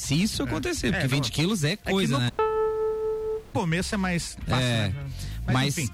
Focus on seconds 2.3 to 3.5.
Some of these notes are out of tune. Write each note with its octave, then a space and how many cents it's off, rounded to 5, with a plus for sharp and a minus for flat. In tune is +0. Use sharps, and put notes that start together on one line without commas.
A4 -15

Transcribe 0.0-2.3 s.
Se isso acontecer, porque É, não, 20 quilos é é coisa, que no né?